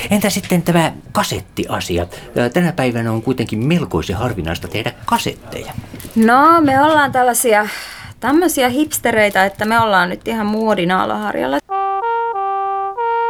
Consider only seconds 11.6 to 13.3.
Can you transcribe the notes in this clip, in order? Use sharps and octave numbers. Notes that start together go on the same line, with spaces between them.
G4
A#4
G4
A#4